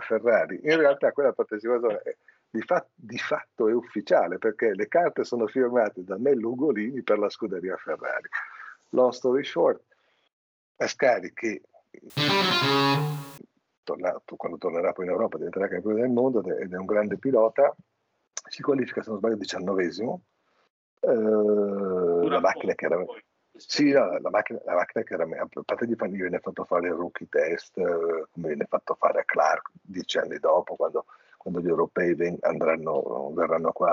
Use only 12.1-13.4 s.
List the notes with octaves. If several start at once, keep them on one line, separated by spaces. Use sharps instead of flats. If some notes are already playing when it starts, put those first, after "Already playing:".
D3
G3
F#3
F4
C#3